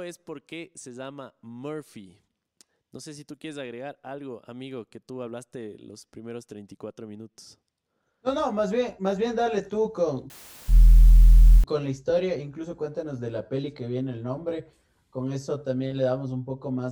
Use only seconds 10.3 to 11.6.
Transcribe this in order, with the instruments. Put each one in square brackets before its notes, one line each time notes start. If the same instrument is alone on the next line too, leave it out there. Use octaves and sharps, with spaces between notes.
[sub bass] E1